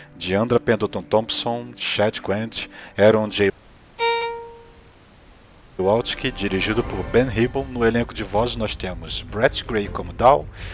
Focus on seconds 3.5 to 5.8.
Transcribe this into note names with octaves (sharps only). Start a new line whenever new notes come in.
A#4